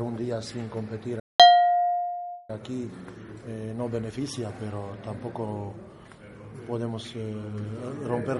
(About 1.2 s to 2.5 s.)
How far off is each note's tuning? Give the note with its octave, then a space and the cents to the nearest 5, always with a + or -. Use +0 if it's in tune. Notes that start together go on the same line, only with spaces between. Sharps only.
F5 +20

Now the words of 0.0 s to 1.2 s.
un día sin competir